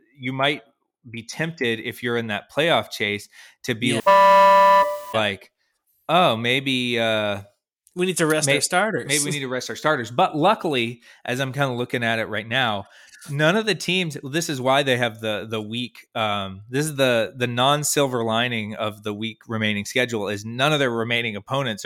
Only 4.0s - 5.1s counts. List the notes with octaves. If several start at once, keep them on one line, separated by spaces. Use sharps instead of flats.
D5 B5